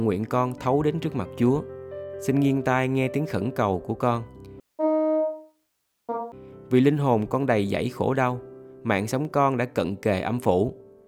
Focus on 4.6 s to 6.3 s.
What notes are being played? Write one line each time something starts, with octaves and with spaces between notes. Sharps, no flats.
D#4
A#3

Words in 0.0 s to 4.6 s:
nguyện con thấu đến trước mặt Chúa. Xin nghiêng tai nghe tiếng khẩn cầu của con.